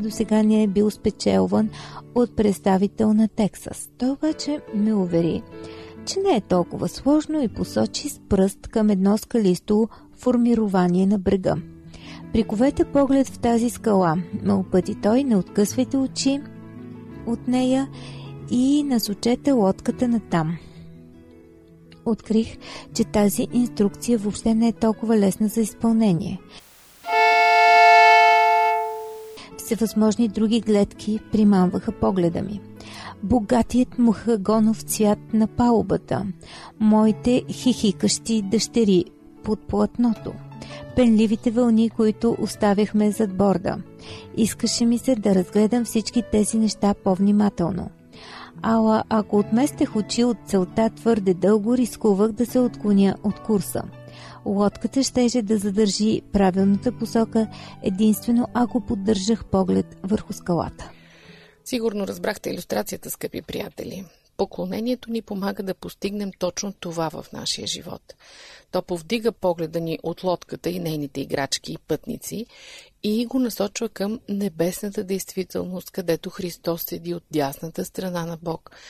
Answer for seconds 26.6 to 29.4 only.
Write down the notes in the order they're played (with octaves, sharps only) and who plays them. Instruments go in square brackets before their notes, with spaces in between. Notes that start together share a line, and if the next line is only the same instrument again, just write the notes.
[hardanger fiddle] A4 F5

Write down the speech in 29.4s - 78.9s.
Всевъзможни други гледки примамваха погледа ми. Богатият мухагонов цвят на палубата, моите хихикащи дъщери под платното, пенливите вълни, които оставяхме зад борда. Искаше ми се да разгледам всички тези неща по-внимателно– ала ако отместех очи от целта твърде дълго, рискувах да се отклоня от курса. Лодката щеше да задържи правилната посока единствено ако поддържах поглед върху скалата. Сигурно разбрахте иллюстрацията, скъпи приятели. Поклонението ни помага да постигнем точно това в нашия живот. То повдига погледа ни от лодката и нейните играчки и пътници и го насочва към небесната действителност, където Христос седи от дясната страна на Бог